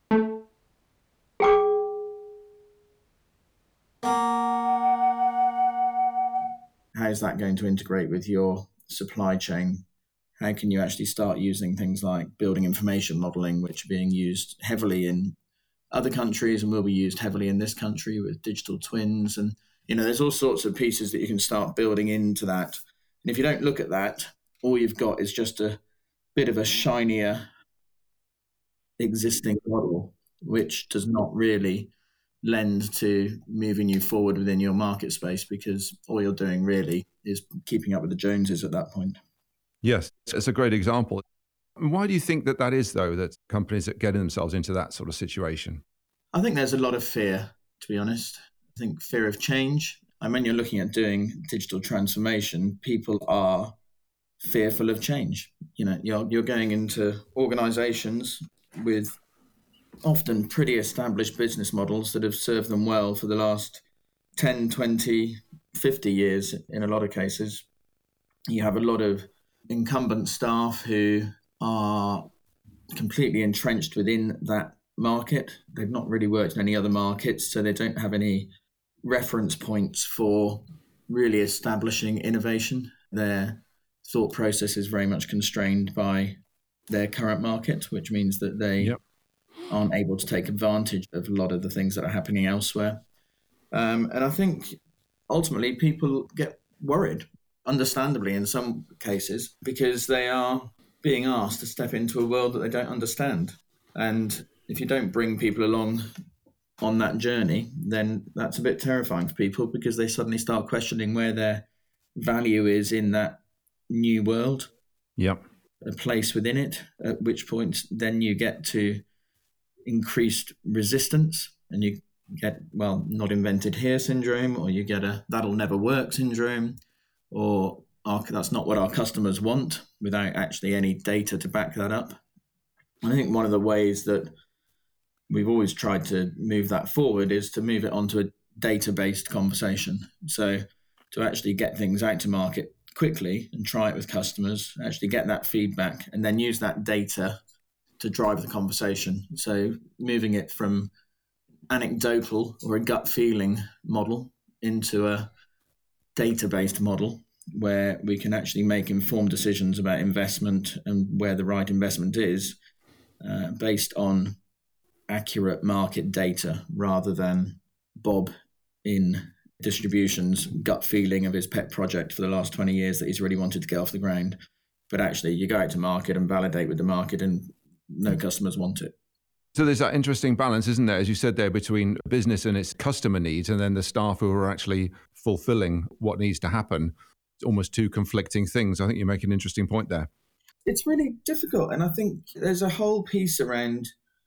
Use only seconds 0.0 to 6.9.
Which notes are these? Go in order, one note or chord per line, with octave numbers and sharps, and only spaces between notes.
A3
G#4 G5 D6
A#3 F#5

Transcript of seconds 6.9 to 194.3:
How is that going to integrate with your supply chain? How can you actually start using things like building information modeling, which are being used heavily in other countries and will be used heavily in this country with digital twins? And, you know, there's all sorts of pieces that you can start building into that. And if you don't look at that, all you've got is just a bit of a shinier existing model, which does not really lend to moving you forward within your market space because all you're doing really is keeping up with the Joneses at that point. Yes, it's a great example. Why do you think that that is, though, that companies are getting themselves into that sort of situation? I think there's a lot of fear, to be honest. I think fear of change. And when you're looking at doing digital transformation, people are fearful of change. You know, you're, you're going into organizations with often pretty established business models that have served them well for the last 10, 20, 50 years in a lot of cases. You have a lot of incumbent staff who are completely entrenched within that market. They've not really worked in any other markets, so they don't have any reference points for really establishing innovation. Their thought process is very much constrained by their current market, which means that they yep. aren't able to take advantage of a lot of the things that are happening elsewhere. Um, and I think ultimately people get worried, understandably in some cases, because they are being asked to step into a world that they don't understand. And if you don't bring people along on that journey, then that's a bit terrifying for people because they suddenly start questioning where their value is in that new world. Yep a place within it, at which point then you get to increased resistance and you get, well, not invented here syndrome, or you get a that'll never work syndrome, or our, that's not what our customers want without actually any data to back that up. I think one of the ways that we've always tried to move that forward is to move it onto a data based conversation. So to actually get things out to market quickly and try it with customers, actually get that feedback, and then use that data to drive the conversation. So moving it from anecdotal or a gut feeling model into a data based model where we can actually make informed decisions about investment and where the right investment is uh, based on accurate market data rather than Bob in distribution's gut feeling of his pet project for the last 20 years that he's really wanted to get off the ground. But actually, you go out to market and validate with the market, and no customers want it. So there's that interesting balance, isn't there, as you said there, between business and its customer needs, and then the staff who are actually fulfilling what needs to happen. It's almost two conflicting things. I think you make an interesting point there. It's really difficult, and I think there's a whole piece around